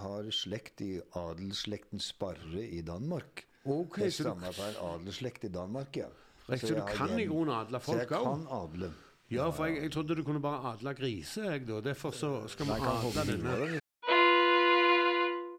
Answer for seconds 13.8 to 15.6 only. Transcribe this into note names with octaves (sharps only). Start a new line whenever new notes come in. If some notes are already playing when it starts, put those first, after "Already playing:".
F4 B4